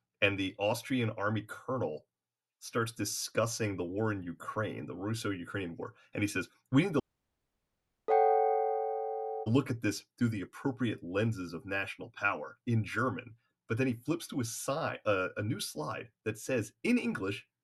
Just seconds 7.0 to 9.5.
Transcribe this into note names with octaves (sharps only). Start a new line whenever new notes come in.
A4 C#5 F#5 G5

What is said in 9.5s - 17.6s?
look at this through the appropriate lenses of national power in German. But then he flips to a side, a new slide that says in English,